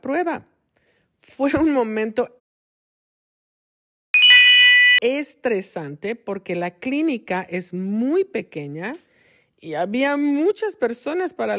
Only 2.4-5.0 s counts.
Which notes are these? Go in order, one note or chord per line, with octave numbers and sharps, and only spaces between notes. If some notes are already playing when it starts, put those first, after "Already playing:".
D#7
F#7
B6